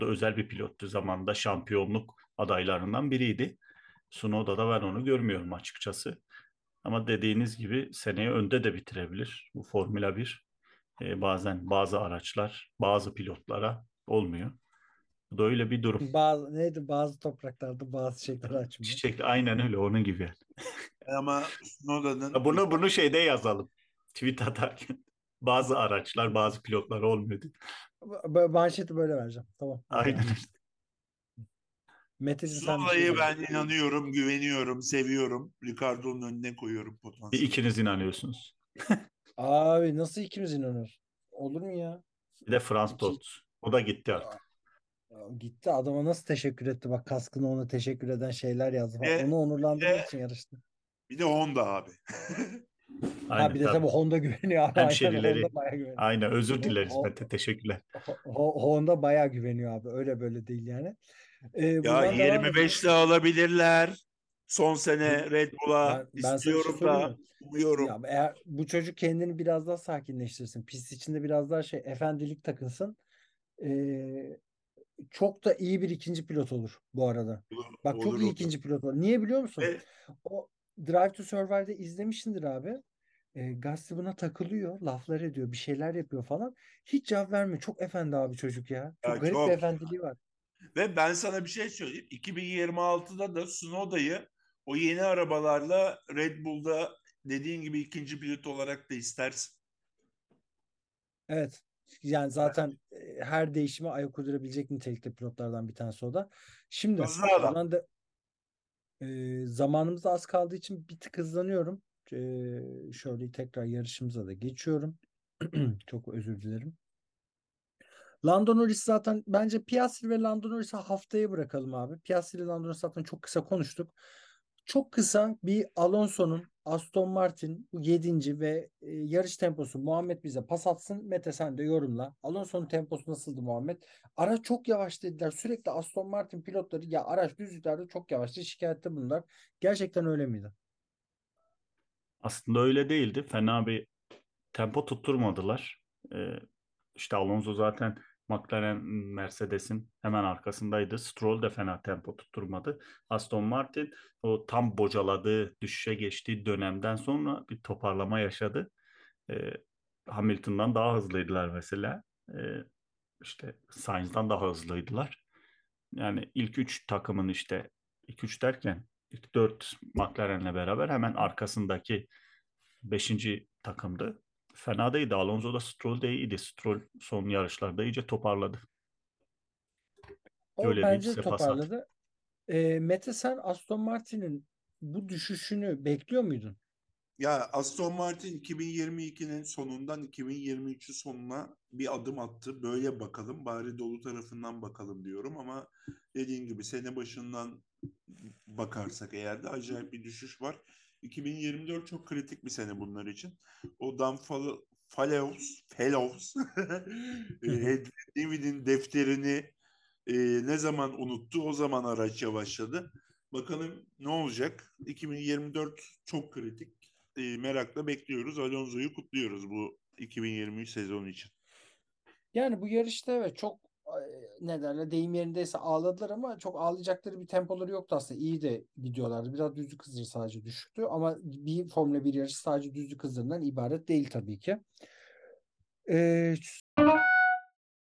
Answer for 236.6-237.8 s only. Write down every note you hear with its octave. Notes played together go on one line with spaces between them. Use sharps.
D4
D#4
F#5